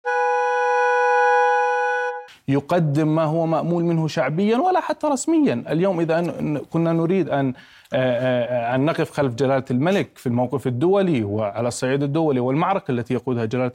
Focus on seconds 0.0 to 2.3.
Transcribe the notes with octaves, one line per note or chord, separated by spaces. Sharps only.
B4 G#5